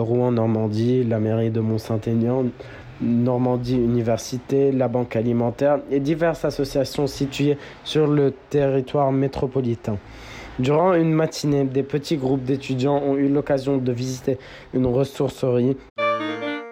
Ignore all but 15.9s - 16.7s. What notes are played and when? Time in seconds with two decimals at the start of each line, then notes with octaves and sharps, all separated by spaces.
15.98 A2 D5
16.20 D#4
16.28 A#3
16.42 D4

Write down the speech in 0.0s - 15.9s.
Rouen-Normandie, la mairie de Mont-Saint-Aignan, Normandie Université, la Banque alimentaire et diverses associations situées sur le territoire métropolitain. Durant une matinée, des petits groupes d'étudiants ont eu l'occasion de visiter une ressourcerie,